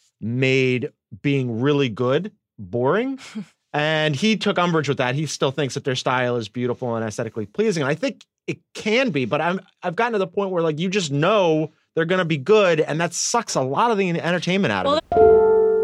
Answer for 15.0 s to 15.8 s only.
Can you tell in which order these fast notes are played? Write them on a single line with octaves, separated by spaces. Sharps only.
F5 A4 G4